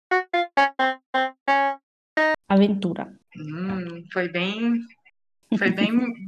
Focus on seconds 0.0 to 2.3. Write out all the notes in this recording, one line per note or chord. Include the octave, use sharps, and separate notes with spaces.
F#4
F4
C#4
C4
C4
C#4
D#4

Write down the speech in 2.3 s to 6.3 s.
Aventura. Hum, foi bem. Foi bem